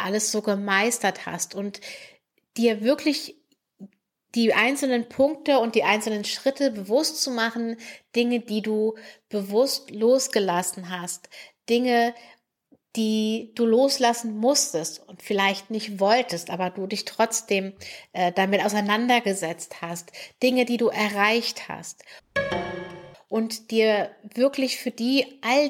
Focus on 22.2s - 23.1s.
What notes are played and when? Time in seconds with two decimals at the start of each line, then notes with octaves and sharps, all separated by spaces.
22.36 C#5
22.52 F3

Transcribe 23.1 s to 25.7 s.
und dir wirklich für die all